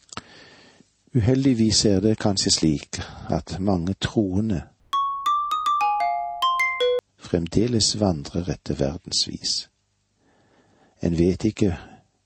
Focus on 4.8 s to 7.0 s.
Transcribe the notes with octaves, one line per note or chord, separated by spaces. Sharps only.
C#6
D6
D#6
D6
G#5
F5
C6
C7
B4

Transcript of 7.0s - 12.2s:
fremdeles vandrer etter verdensvis. En vet ikke